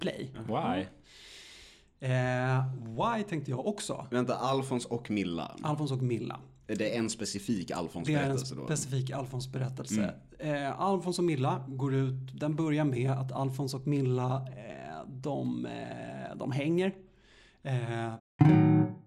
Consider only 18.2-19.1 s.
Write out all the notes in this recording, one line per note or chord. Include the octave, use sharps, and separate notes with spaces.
A2 D3 D#3 F#3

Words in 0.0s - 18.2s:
Play. Why? Eh, why tänkte jag också. Vänta, Alfons och Milla. Alfons och Milla. Är det en specifik Alfons Det är en berättelse då? specifik Alfons berättelse. Eh, Alfons och Milla går ut, den börjar med att Alfons och Milla, eh, de, eh, de hänger. Eh,